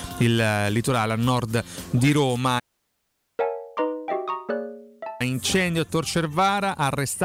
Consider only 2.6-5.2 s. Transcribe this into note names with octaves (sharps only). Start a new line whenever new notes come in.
A#4 C#5 E5 F#5 G#5 A5
D#4 B4 D#5 A#5 C6 D6
F#4 G4 D#5 E5 G5
A#5 C#6 D#6
A#3 G#4 C#5 D5 F#6
E5 A5